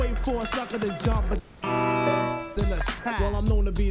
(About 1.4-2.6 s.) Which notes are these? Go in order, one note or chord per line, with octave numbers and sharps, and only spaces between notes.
B2 G3 E4
D5